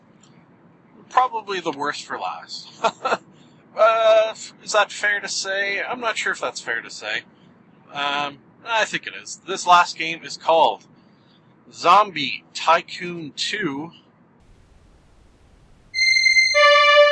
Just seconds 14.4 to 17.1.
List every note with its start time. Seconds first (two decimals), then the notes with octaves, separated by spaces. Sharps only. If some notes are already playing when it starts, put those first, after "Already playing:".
15.92 C7
16.53 D5